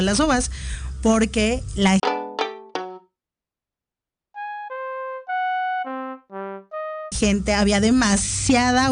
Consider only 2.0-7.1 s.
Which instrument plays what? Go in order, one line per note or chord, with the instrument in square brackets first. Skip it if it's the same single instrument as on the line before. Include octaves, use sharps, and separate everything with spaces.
[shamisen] G#3 B3 D4
A3 G4
F#3
[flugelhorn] G#5
C5
F#5
C4
G3
D#5